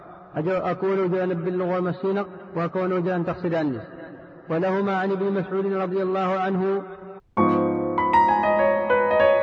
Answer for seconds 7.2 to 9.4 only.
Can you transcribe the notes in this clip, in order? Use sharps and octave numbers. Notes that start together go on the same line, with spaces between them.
G#2 F3 B3 D#4 C#6
B5
A#5
G#5
D#5
C#5
B4
D#5
C#5